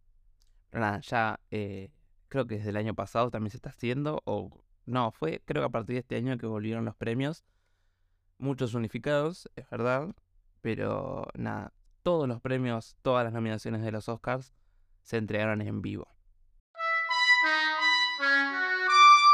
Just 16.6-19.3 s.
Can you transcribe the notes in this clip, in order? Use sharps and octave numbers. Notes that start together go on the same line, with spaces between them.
E5
B5
D#4
B5
C#4
F#4
D6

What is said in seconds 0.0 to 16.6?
nada, ya eh, creo que desde el año pasado también se está haciendo, o no, fue creo que a partir de este año que volvieron los premios, muchos unificados, es verdad, pero nada, todos los premios, todas las nominaciones de los Oscars se entregaron en vivo.